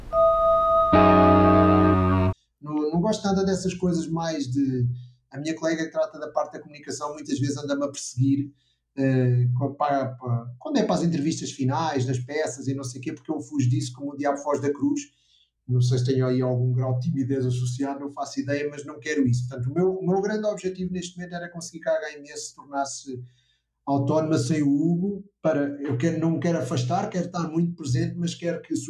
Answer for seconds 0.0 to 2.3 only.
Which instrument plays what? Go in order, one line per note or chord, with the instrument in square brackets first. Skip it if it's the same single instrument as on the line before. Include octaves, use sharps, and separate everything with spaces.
[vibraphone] E5 [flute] D#6
[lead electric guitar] F#2 [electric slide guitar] D#4 G#4